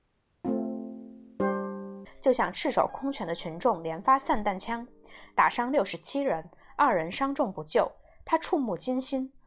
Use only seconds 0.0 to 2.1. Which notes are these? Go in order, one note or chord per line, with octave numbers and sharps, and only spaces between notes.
A3 C4 F4
G3 D4 G4 C5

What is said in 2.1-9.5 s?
就向赤手空拳的群众连发散弹枪，打伤六十七人，二人伤重不救。他触目惊心。